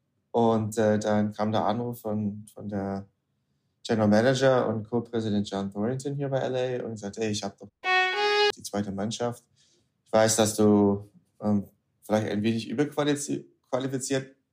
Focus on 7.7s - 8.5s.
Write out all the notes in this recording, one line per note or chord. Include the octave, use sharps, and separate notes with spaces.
F#4
G#4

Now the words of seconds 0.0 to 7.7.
Und äh, dann kam der Anruf von, von der General Manager und Co-Präsident John Thornton hier bei LA und gesagt, hey, ich habe doch